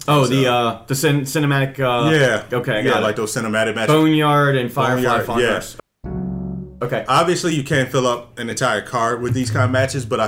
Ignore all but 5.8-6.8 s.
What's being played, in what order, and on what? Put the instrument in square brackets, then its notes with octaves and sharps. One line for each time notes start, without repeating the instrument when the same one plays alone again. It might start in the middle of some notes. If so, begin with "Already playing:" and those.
[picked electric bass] C#2 F#3